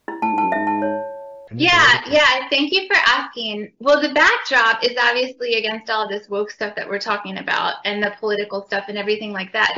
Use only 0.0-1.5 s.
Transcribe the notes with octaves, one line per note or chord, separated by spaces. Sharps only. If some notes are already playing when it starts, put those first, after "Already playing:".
E4
A2 A5
G#2 A5
F#2
G#2 E5
A5
C#5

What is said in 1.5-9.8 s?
I need to Yeah, a book." yeah. Thank you for asking. Well, the backdrop is obviously against all this woke stuff that we're talking about and the political stuff and everything like that.